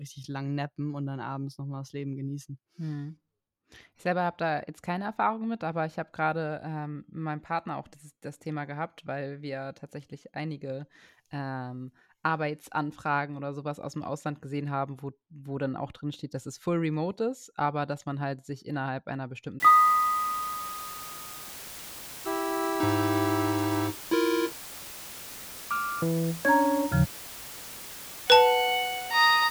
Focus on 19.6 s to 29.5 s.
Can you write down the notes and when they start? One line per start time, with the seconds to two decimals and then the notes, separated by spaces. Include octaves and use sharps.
19.62 B5 D#6 B6
22.26 E4 G4 E6
22.80 G#2 D#4
24.11 E4 F4 A#4
25.71 D6 F6
26.02 E3
26.45 C#4 D4 C#5 A#5 G#6
26.92 G#1 D#2 C#3 F3
28.30 B4 F#5 A5
29.13 A#5 D#6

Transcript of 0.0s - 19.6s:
richtig lang nappen und dann abends nochmal das Leben genießen. Hm. Ich selber habe da jetzt keine Erfahrung mit, aber ich habe gerade ähm, mit meinem Partner auch das, das Thema gehabt, weil wir tatsächlich einige ähm, Arbeitsanfragen oder sowas aus dem Ausland gesehen haben, wo, wo dann auch drin steht, dass es full remote ist, aber dass man halt sich innerhalb einer bestimmten